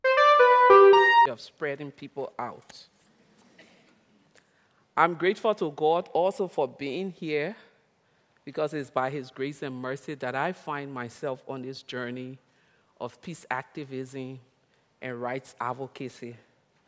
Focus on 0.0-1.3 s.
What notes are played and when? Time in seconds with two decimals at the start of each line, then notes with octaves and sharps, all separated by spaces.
0.04 C5
0.17 D5
0.39 B4
0.70 G4
0.93 A#5